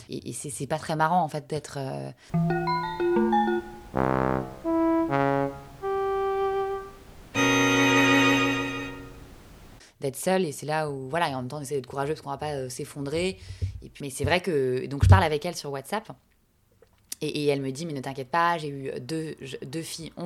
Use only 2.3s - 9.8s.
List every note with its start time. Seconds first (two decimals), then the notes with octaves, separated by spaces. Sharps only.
2.34 E3
2.50 F4
2.67 B5
2.83 A5
3.00 F4
3.16 A3
3.32 G#5
3.47 F4
3.94 C2
4.65 E4
5.09 C#3
5.83 G4
7.35 B2 C#4 A#4 A#5 D#6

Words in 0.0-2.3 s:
Et, c'est pas très marrant, en fait, d'être euh,